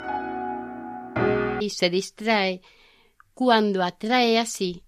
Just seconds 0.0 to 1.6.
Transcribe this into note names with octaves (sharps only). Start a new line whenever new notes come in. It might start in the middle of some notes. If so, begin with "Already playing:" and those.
Already playing: B1 B2 F#5
G#5
B1 B2 G#3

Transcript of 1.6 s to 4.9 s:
y se distrae cuando atrae así